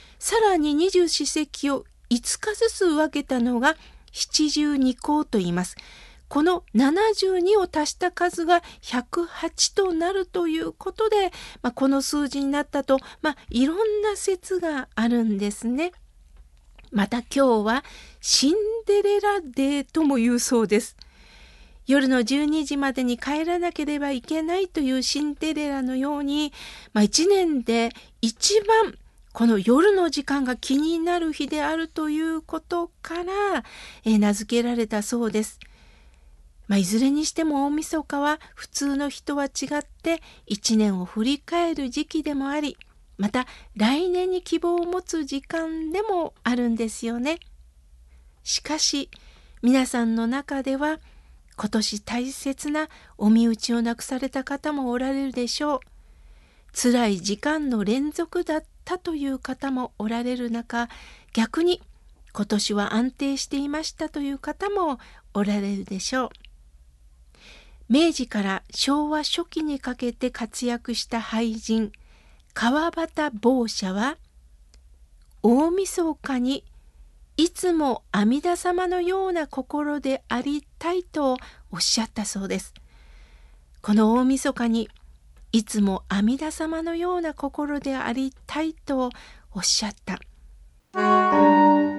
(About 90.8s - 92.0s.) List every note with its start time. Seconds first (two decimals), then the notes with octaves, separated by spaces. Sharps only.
90.96 G#3 F#4
91.32 G3 D4 A#5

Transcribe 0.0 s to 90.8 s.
さらに二十四節気を5日ずつ分けたのが 七十二項と言います。この72を足した数が108となるということで、まあ、この数字になったと、まあ、いろんな説があるんですね。また今日はシンデレラデーとも言うそうです。夜の12時までに帰らなければいけないというシンデレラのように、まあ、1年で 一番この夜の時間が気になる日であるということから、えー、名付けられたそうです。まあ、いずれにしても大晦日は普通の人は違って一年を振り返る時期でもあり、また来年に希望を持つ時間でもあるんですよね。しかし皆さんの中では今年大切なお身内を亡くされた方もおられるでしょう。辛い時間の連続だったという方もおられる中、逆に今年は安定していましたという方もおられるでしょう。明治から昭和初期にかけて活躍した俳人、川端坊社は、大晦日にいつも阿弥陀様のような心でありたいとおっしゃったそうです。この大晦日にいつも阿弥陀様のような心でありたいとおっしゃった。